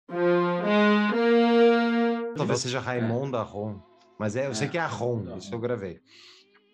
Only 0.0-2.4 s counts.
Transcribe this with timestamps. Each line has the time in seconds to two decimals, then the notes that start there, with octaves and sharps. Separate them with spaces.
0.11 F3
0.63 G#3
1.15 A#3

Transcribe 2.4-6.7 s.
Talvez seja Raimundo Arron. Mas é, eu sei É, que é Arron, Raimundo isso eu gravei.